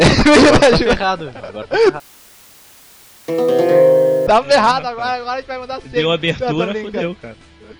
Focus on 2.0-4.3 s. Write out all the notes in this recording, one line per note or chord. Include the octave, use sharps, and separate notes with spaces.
E3
B3
C3
F3
D#3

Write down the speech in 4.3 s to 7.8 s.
Tava errado agora, agora a gente vai mandar sempre. Deu abertura, fodeu, cara.